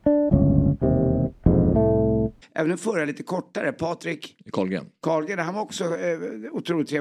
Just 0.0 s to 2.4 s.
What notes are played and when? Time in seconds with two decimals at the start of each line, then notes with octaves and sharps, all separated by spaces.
0.06 D4
0.31 D1 G1 C#2 C#4
0.81 E1 D#2 C3
1.46 E1 A#1 F2 G#2
1.72 C2 A2 A3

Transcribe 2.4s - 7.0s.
Även den förra lite kortare, Patrik Karlgren. Karlgren, han var också eh, otroligt trevlig.